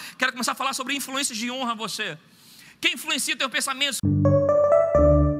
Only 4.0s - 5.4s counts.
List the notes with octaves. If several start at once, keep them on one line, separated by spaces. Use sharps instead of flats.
G2 D3
C#5
D5
D5
E5
D2 D3 D5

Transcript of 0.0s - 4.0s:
Quero começar a falar sobre influências de honra a você. Quem influencia teus pensamentos?